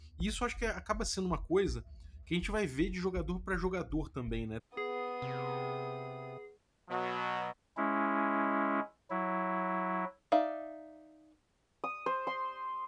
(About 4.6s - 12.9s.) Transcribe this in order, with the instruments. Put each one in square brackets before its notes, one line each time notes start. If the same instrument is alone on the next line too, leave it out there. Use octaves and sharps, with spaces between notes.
[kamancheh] B3 D#6 [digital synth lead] G#4
[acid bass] C3
[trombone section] B2 F#3
[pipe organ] G#3 C#4 E4
F#3 E4
[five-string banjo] D#4 D5 E5 F5
[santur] D#6
C5
C6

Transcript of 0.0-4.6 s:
E isso acho que acaba sendo uma coisa que a gente vai ver de jogador para jogador também, né?